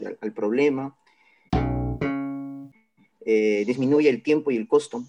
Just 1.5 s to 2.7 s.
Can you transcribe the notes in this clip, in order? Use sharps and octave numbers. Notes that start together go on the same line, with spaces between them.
B1 C#3
C#3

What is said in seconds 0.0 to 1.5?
al problema,